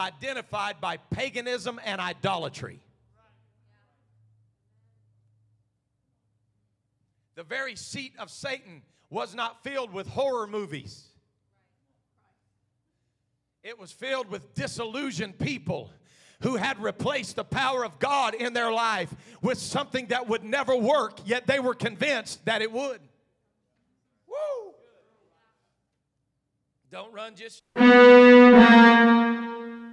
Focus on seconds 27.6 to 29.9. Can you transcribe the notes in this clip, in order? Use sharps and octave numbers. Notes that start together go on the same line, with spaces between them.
B3
A#3